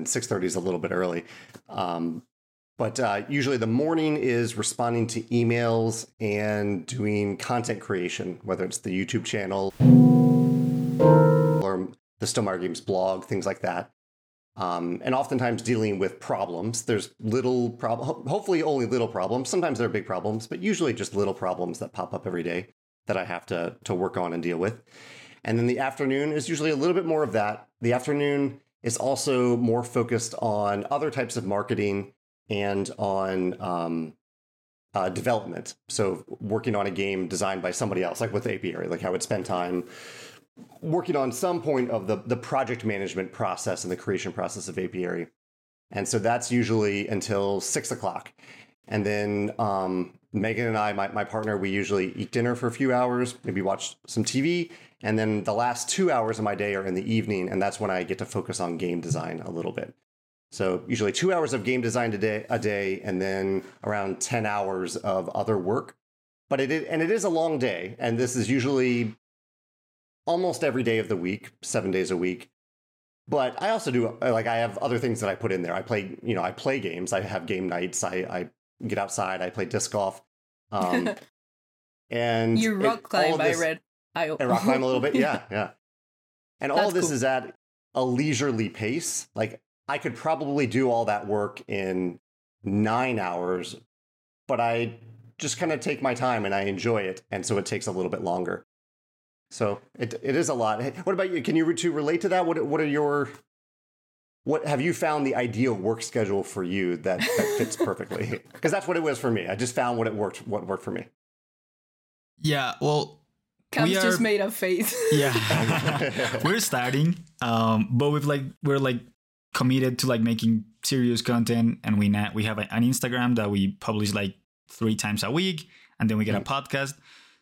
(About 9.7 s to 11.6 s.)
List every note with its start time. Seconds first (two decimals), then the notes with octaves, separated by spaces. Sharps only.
9.80 C3 D#3 F3 B3
11.00 D#3 D#4 E4 A4 A#4 C5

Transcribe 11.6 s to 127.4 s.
or the Stonemaier Games blog, things like that. Um, and oftentimes dealing with problems. There's little problem, hopefully only little problems. Sometimes there are big problems, but usually just little problems that pop up every day that I have to to work on and deal with. And then the afternoon is usually a little bit more of that. The afternoon is also more focused on other types of marketing and on um, uh, development. So working on a game designed by somebody else, like with Apiary, like I would spend time working on some point of the, the project management process and the creation process of Apiary. And so that's usually until six o'clock. And then um, Megan and I, my, my partner, we usually eat dinner for a few hours, maybe watch some TV. And then the last two hours of my day are in the evening. And that's when I get to focus on game design a little bit. So usually two hours of game design a day, a day, and then around ten hours of other work. But it is, and it is a long day, and this is usually almost every day of the week, seven days a week. But I also do like I have other things that I put in there. I play, you know, I play games. I have game nights. I, I get outside. I play disc golf. Um, and you rock climb. This, I read. I and rock climb a little bit. Yeah, yeah. And all this cool. is at a leisurely pace. Like I could probably do all that work in nine hours, but I just kind of take my time and I enjoy it. And so it takes a little bit longer. So it, it is a lot. What about you? Can you to relate to that? What, what are your, what have you found the ideal work schedule for you that, that fits perfectly? Because that's what it was for me. I just found what it worked, what worked for me. Yeah. Well, Cam's we are, just made a face. yeah. we're starting. Um, but we've like, we're like committed to like making serious content and we na- we have an Instagram that we publish like three times a week and then we get a podcast.